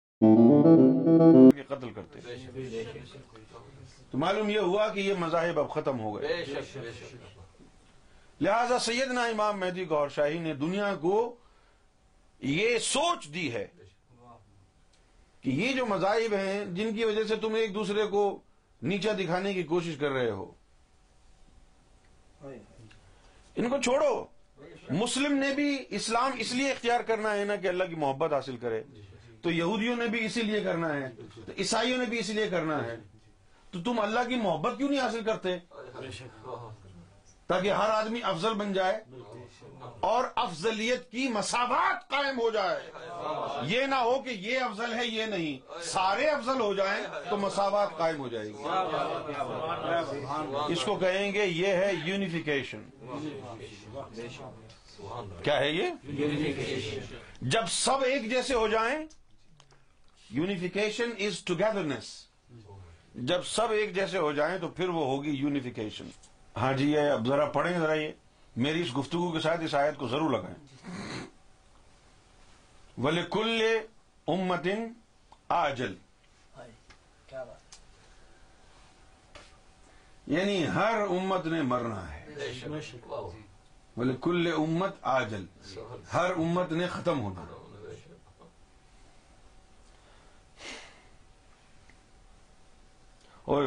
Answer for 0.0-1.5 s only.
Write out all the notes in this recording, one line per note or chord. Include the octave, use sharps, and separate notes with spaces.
A2
A#2
D3
E3
C3
E3
E3
C3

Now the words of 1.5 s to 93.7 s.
کے قتل کرتے؟ تو معلوم یہ ہوا کہ یہ مذاہب اب ختم ہو گئے۔ لہذا سیدنا امام مہدی گور شاہی نے دنیا کو یہ سوچ دی ہے کہ یہ جو مذاہب ہیں جن کی وجہ سے تم ایک دوسرے کو نیچا دکھانے کی کوشش کر رہے ہو۔ ان کو چھوڑو۔ مسلم نے بھی اسلام اس لیے اختیار کرنا ہے نا کہ اللہ کی محبت حاصل کرے۔ تو یہودیوں نے بھی اسی لیے کرنا ہے۔ تو عیسائیوں نے بھی اسی لیے کرنا ہے۔ تو تم اللہ کی محبت کیوں نہیں حاصل کرتے؟ تاکہ ہر آدمی افضل بن جائے اور افضلیت کی مساوات قائم ہو جائے۔ یہ نہ ہو کہ یہ افضل ہے، یہ نہیں۔ سارے افضل ہو جائیں تو مساوات قائم ہو جائے گی۔ اس کو کہیں گے یہ ہے یونیفیکیشن کیا ہے یہ؟ جب سب ایک جیسے ہو جائیں یونیفیکیشن از ٹوگیدرنیس جب سب ایک جیسے ہو جائیں تو پھر وہ ہوگی یونیفیکیشن ہاں جی یہ اب ذرا پڑھیں ذرا یہ میری اس گفتگو کے ساتھ اس آیت کو ضرور لگائیں۔ ولی کل امتن آجل۔ یعنی ہر امت نے مرنا ہے۔ ولی کل امت آجل۔ ہر امت نے ختم ہونا۔ ہوئے